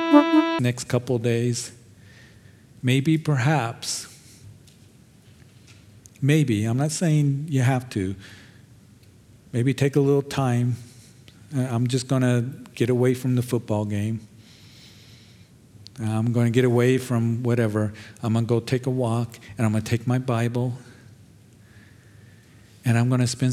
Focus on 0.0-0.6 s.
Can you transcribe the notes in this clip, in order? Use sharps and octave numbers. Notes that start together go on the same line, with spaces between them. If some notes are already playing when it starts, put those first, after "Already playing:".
Already playing: E4
D4
D#4